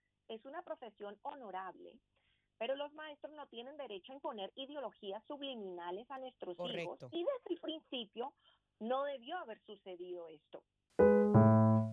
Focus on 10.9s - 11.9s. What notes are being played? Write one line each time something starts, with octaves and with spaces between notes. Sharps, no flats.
G#3 B4
A2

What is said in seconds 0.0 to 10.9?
es una profesión honorable, pero los maestros no tienen derecho a imponer ideologías subliminales a nuestros hijos y desde el principio no debió haber sucedido esto.